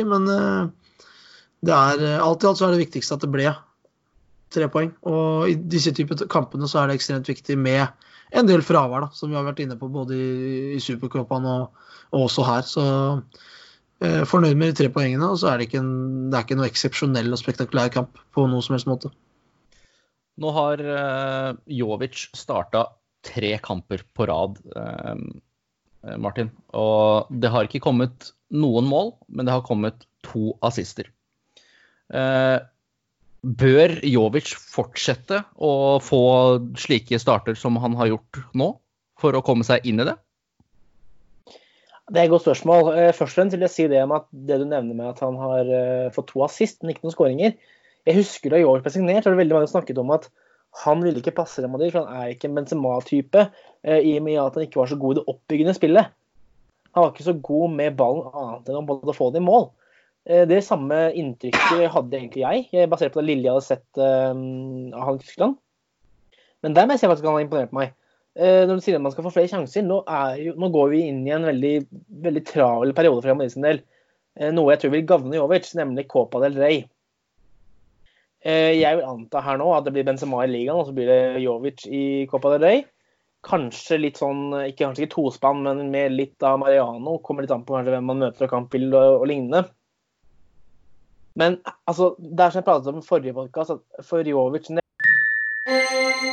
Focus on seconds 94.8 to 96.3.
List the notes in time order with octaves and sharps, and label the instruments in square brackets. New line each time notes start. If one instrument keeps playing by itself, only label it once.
[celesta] A6 A#6
[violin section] C4 C7